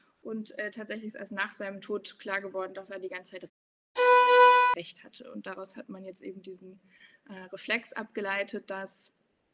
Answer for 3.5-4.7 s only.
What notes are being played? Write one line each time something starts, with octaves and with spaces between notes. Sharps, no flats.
B4
B4